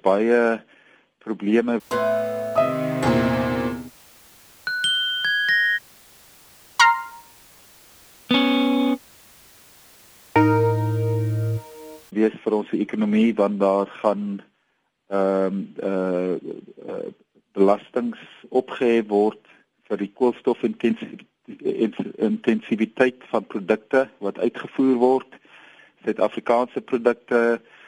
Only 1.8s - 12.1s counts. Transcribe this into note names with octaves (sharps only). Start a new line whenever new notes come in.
A2 A3 B3 B4 C6
C3 D#3 D#5 E5 D#6
E2 A#2 C4 D#4
F#6
G7
G#6
A#6
A#5 C6 F6 C7
B3 C#4
A2 D#4 A#4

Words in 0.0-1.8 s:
baie probleme